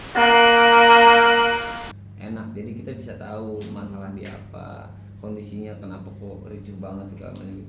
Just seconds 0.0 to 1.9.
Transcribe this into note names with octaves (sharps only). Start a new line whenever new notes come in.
A#3 F#6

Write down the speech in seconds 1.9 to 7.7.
enak. Jadi kita bisa tahu masalah dia apa kondisinya kenapa kok ricuh banget segala macam.